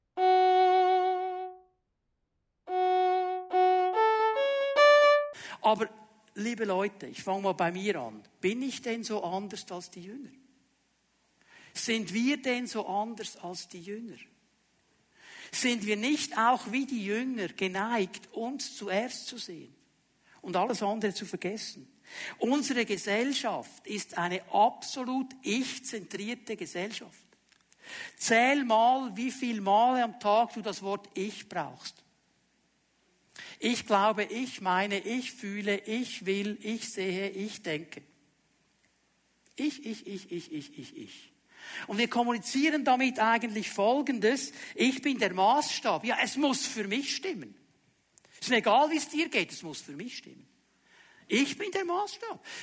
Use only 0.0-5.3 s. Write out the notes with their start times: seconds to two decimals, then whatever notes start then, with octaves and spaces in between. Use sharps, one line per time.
0.19 F#4
2.70 F#4
3.52 F#4
3.94 A4
4.35 C#5
4.77 D5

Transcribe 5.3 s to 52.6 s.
Aber, liebe Leute, ich fange mal bei mir an. Bin ich denn so anders als die Jünger? Sind wir denn so anders als die Jünger? Sind wir nicht auch wie die Jünger geneigt, uns zuerst zu sehen und alles andere zu vergessen? Unsere Gesellschaft ist eine absolut ich-zentrierte Gesellschaft. Zähl mal, wie viel Male am Tag du das Wort ich brauchst. Ich glaube, ich meine, ich fühle, ich will, ich sehe, ich denke. Ich, ich, ich, ich, ich, ich, ich. Und wir kommunizieren damit eigentlich Folgendes. Ich bin der Maßstab. Ja, es muss für mich stimmen. Ist mir egal, wie es dir geht, es muss für mich stimmen. Ich bin der Maßstab.